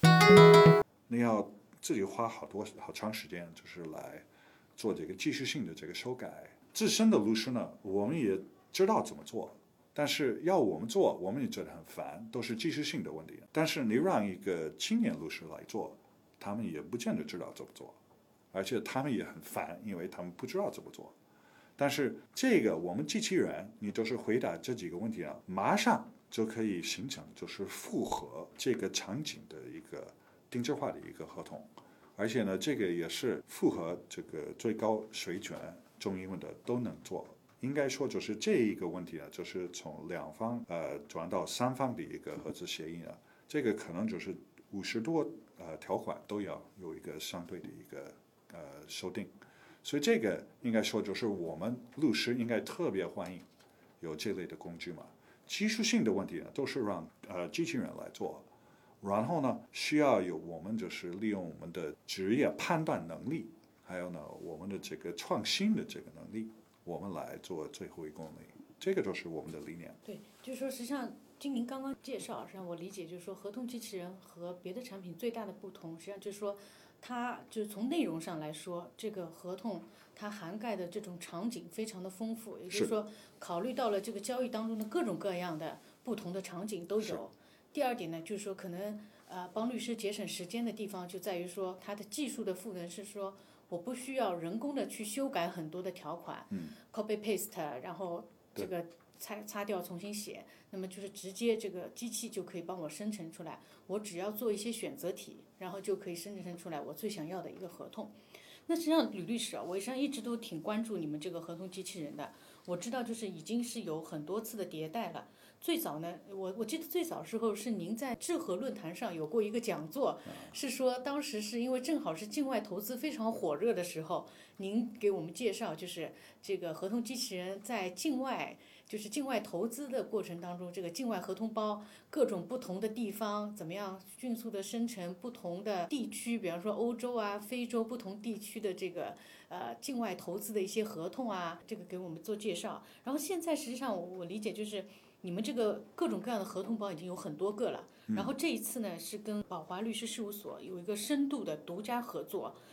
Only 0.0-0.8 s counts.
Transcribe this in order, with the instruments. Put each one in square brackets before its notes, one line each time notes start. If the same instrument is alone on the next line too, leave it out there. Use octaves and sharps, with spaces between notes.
[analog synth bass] E3 [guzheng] F#4
[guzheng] G#4
[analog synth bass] F#3
[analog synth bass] E3 [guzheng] E4
[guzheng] E4
[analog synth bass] E3